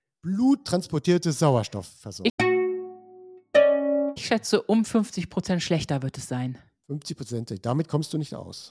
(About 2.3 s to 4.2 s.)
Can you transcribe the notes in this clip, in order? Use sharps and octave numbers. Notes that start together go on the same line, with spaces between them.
F#4
C#4 D5 D#5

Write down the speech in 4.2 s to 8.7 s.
Ich schätze, um 50 Prozent schlechter wird es sein. 50 Prozent, damit kommst du nicht aus.